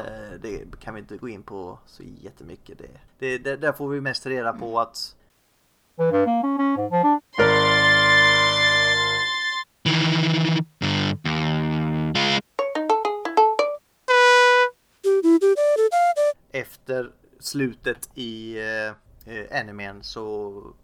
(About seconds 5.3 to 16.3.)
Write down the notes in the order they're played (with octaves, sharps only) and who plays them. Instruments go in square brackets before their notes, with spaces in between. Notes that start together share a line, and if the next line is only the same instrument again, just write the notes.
[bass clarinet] E3
G2
A#3
C#4
C#4
G#2
F3
D4
[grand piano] G#1 A#4 [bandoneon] D5 [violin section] C6 A6
[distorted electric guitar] D#3 E3
G2 D3
D#2
G#3 F4
[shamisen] C#5
D#4
A4
G#4
E4
A4
D5
[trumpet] B4
[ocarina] G4
E4
G4
D5
A4
F5
D5